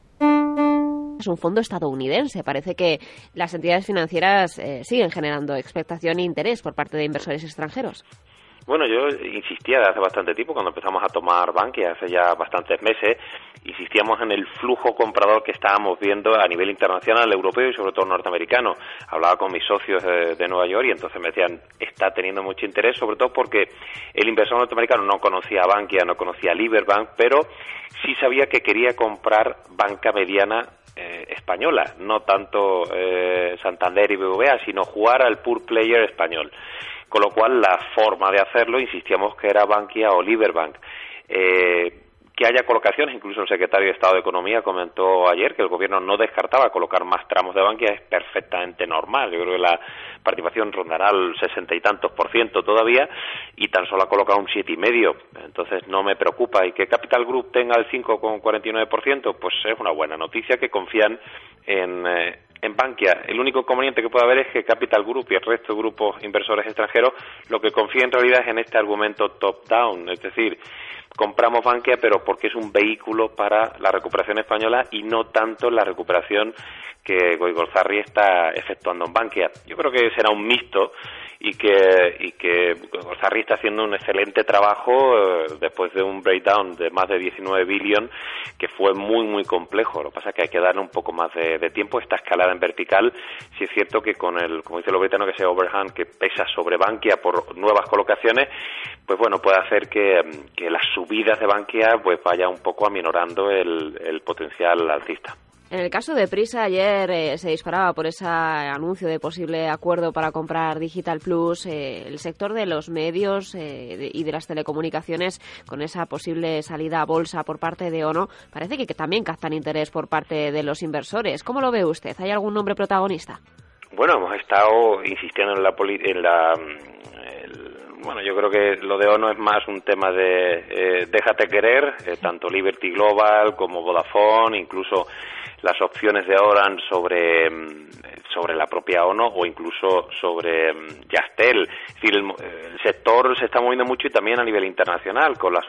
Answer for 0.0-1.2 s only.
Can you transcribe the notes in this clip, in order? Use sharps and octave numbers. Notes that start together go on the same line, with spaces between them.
D4
D4